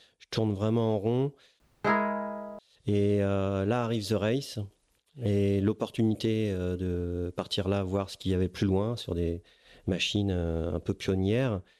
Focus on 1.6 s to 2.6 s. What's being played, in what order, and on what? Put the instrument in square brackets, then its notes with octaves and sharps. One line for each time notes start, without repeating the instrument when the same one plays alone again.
[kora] G#3 E4 G#4 A#4